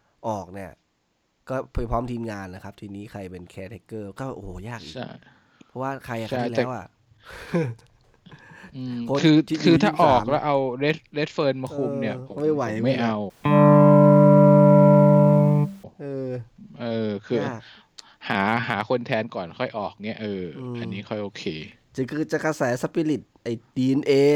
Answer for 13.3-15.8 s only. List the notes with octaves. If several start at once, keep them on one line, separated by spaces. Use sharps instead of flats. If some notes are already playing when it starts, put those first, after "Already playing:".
D3 G3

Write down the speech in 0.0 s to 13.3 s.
ออกเนี่ยก็ไปพร้อมทีมงานนะครับ ทีนี้ใครเป็นแคร์เทเกอร์ก็โอ้โหยากอีกใช่เพราะว่าใครอะคใช่รั้งที่แต่แล้วอะอืมโค้ชคือที่คืออยู่ถ้าที่ออกสามแล้วเอาเรดเรดเฟิร์นมาคุมเนี่ยเออผมไม่ไหวผมไม่เอา